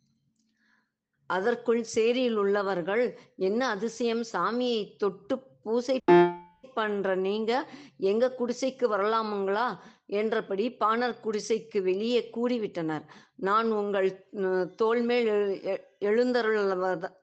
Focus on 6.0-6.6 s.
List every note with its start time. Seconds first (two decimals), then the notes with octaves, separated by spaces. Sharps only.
6.08 F3